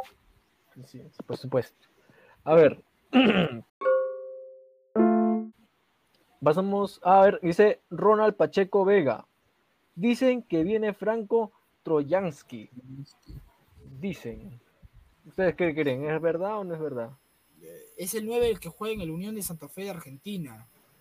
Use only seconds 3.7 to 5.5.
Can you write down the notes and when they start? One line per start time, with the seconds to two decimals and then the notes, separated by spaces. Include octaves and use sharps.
3.81 G4 G#4 C5
4.96 A3 F4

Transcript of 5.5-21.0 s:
Pasamos a ver, dice Ronald Pacheco Vega. Dicen que viene Franco Trojansky. Dicen. ¿Ustedes qué creen? ¿Es verdad o no es verdad? Es el 9 el que juega en el Unión de Santa Fe de Argentina.